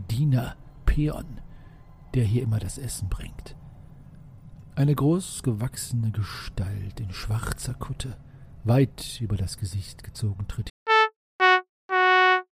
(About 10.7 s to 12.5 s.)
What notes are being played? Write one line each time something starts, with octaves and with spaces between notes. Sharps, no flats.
A4
F#4
F#4